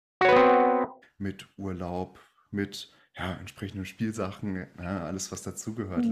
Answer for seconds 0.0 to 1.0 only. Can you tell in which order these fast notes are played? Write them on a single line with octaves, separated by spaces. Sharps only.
F#4 C#5 B4 B3 C4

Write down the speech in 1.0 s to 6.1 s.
mit Urlaub, mit ja, entsprechenden Spielsachen, ja, alles, was dazugehört mhm.